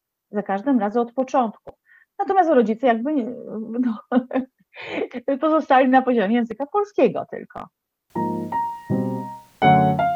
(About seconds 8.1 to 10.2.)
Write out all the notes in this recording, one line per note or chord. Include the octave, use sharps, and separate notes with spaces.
G#2 F3 A#3 A#5
A#5
B2 G3 C4
F#2 D3 F#3 A3 C#4 F#5
F5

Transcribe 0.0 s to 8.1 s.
za każdym razem od początku. Natomiast rodzice jakby no, pozostali na poziomie języka polskiego tylko.